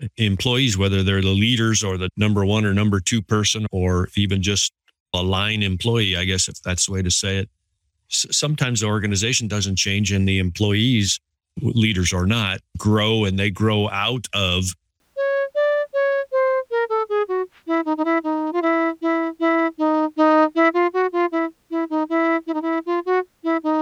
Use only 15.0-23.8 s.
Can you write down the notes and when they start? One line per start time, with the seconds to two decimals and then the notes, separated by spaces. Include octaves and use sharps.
15.17 C#5
15.55 D5
15.94 C#5
16.32 C5
16.71 A#4
16.89 A4
17.09 G#4
17.28 F#4
17.67 E4
17.85 D#4
17.97 D#4
18.05 E4
18.24 D#4
18.53 F4
18.62 E4
19.02 E4
19.40 E4
19.78 D#4
20.17 D#4
20.55 E4
20.74 F4
20.93 F#4
21.12 F4
21.32 E4
21.71 E4
21.90 D#4
22.09 E4
22.47 E4
22.54 D#4
22.62 E4
22.86 F4
23.06 F#4
23.44 E4
23.63 D#4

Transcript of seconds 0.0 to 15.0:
employees, whether they're the leaders or the number one or number two person, or even just a line employee, I guess, if that's the way to say it. S- sometimes the organization doesn't change and the employees, leaders or not, grow and they grow out of